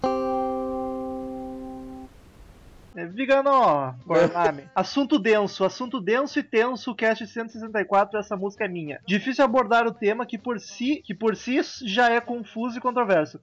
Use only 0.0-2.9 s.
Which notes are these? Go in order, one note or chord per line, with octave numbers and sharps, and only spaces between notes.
C4 G4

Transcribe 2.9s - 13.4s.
É Viganó. Guarname. assunto denso, assunto denso e tenso. Cast 164, essa música é minha. Difícil abordar o tema que por si, que por si já é confuso e controverso.